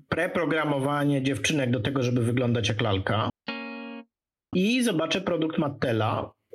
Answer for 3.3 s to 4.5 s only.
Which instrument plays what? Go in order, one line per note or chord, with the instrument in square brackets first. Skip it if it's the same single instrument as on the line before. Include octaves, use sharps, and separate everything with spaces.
[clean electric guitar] A#3 C#4